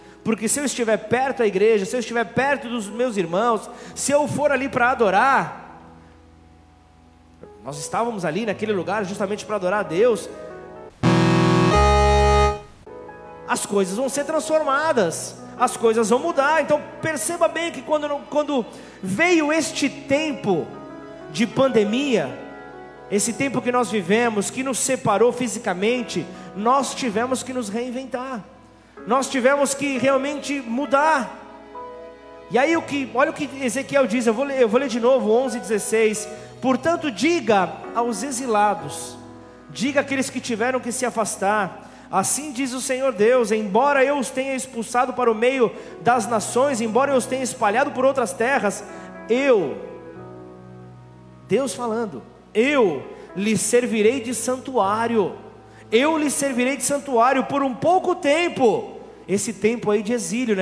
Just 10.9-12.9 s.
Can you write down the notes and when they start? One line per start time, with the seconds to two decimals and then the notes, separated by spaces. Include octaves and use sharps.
11.03 B2 E3 F#3
11.71 C#2 G#4 D#5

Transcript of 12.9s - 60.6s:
as coisas vão ser transformadas as coisas vão mudar. Então perceba bem que quando, quando veio este tempo de pandemia, esse tempo que nós vivemos, que nos separou fisicamente, nós tivemos que nos reinventar, nós tivemos que realmente mudar. E aí o que, olha o que Ezequiel diz, eu vou ler, eu vou ler de novo 11:16. Portanto, diga aos exilados, diga àqueles que tiveram que se afastar, Assim diz o Senhor Deus: embora eu os tenha expulsado para o meio das nações, embora eu os tenha espalhado por outras terras, eu, Deus falando, eu lhes servirei de santuário, eu lhes servirei de santuário por um pouco tempo, esse tempo aí de exílio, né?